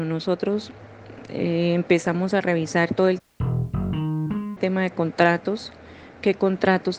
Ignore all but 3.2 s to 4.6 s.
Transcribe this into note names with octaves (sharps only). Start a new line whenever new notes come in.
E1
F#1
D#3
G#3